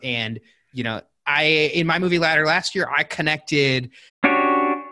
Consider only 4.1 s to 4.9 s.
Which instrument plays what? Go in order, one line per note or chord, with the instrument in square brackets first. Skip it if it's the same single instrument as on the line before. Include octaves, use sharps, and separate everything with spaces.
[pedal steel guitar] C#4 D4 F#4 G4 C#5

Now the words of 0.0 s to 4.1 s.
And you know, I in my movie ladder last year, I connected